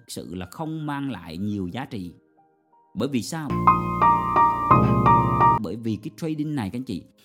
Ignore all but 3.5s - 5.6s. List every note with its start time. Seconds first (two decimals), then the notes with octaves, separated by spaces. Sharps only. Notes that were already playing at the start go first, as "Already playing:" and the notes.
Already playing: A#1 A#2 F3 C6
3.67 C6 D#6
4.02 A#5 D6
4.36 A#5 D6
4.70 C2 A#2 F3 G#3 C6 D#6
5.06 A#5 D6
5.40 A#5 D6